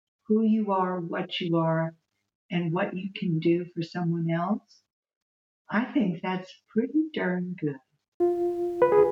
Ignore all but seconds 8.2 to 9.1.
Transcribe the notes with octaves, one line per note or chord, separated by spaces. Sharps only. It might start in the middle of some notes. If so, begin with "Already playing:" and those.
Already playing: F4
B4
G#4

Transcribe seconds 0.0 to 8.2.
who you are, what you are, and what you can do for someone else, I think that's pretty darn good.